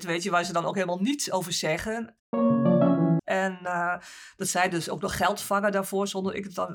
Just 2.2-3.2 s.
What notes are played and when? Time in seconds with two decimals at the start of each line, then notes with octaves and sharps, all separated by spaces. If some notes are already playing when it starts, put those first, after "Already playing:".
2.33 A#3 C#5
2.50 C#3
2.65 F3 D5
2.81 C#4 E5
2.98 E3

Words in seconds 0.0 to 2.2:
Weet je, waar ze dan ook helemaal niets over zeggen.